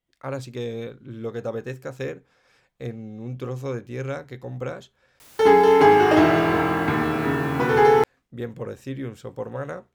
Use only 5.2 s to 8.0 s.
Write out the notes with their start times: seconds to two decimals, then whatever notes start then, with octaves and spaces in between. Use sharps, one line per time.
5.39 A4
5.45 F#2 G#4
5.63 A4
5.81 G#1 G#4
6.00 F#4
6.11 D#4
6.16 E1 E4
6.53 E1
6.88 D#2
7.24 C#3
7.59 B2 B4
7.69 A4
7.77 G#4
7.85 A4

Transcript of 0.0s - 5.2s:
Ahora sí que lo que te apetezca hacer en un trozo de tierra que compras,